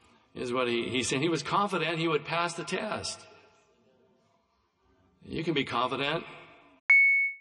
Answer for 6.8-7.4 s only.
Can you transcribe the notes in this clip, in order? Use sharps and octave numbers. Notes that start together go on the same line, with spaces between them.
C#7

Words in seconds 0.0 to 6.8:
is what he, he said. He was confident he would pass the test. You can be confident